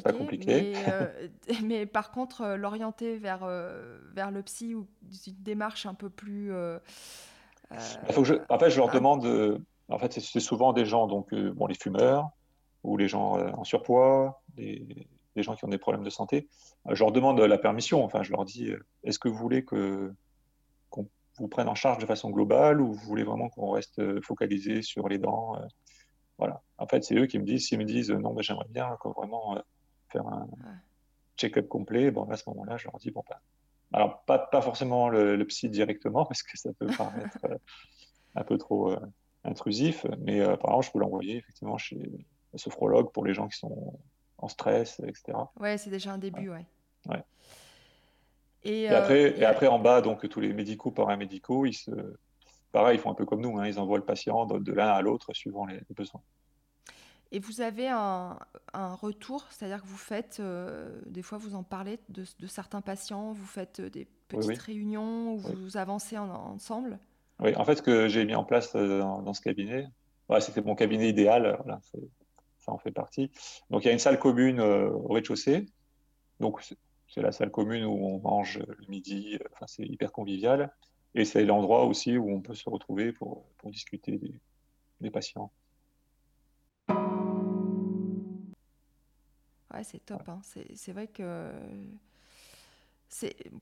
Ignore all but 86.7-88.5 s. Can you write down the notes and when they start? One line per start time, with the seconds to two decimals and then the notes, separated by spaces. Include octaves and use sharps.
86.89 G#2 F#3 D#5 B5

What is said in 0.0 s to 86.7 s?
Ça, pas compliqué. Mais, euh, mais par contre, euh, l'orienter vers euh, vers le psy ou une démarche un peu plus. Faut je, en fait, je leur demande. en fait, c'est souvent des gens donc bon les fumeurs ou les gens en surpoids, les, les, gens qui ont des problèmes de santé. je leur demande la permission. Enfin, je leur dis est-ce que vous voulez que vous prenne en charge de façon globale ou vous voulez vraiment qu'on reste euh, focalisé sur les dents euh, Voilà. En fait, c'est eux qui me disent, s'ils me disent non, mais j'aimerais bien vraiment euh, faire un check-up complet, bon, à ce moment-là, je leur dis, bon, ben, alors pas, pas forcément le, psy directement, parce que ça peut paraître un peu trop intrusif, mais par exemple, je peux l'envoyer effectivement chez le sophrologue pour les gens qui sont en stress, etc. Ouais, c'est déjà un début, ouais. ouais. Et, après, euh, et après, en bas, donc tous les médicaux, paramédicaux, ils se, pareil, ils font un peu comme nous, hein, ils envoient le patient de, l'un à l'autre suivant les, besoins. Et vous avez un, retour, c'est-à-dire que vous faites, euh, des fois vous en parlez de, certains patients, vous faites des petites réunions où vous avancez ensemble? Oui, en fait, ce que j'ai mis en place euh, dans, ce cabinet, c'était mon cabinet idéal, ça en fait partie. Donc il y a une salle commune au rez-de-chaussée. Donc c'est la salle commune où on mange le midi. Enfin, c'est hyper convivial. Et c'est l'endroit aussi où on peut se retrouver pour, pour discuter des, patients.